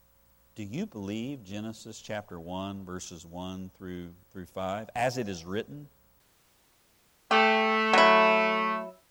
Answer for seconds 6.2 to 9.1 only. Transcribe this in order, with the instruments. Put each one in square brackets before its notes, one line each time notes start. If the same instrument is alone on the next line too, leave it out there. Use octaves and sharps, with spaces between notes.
[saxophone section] A3 [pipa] G4
[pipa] F#3 E4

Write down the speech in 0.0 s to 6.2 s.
Do you believe Genesis chapter 1, verses 1 through, through 5, as it is written?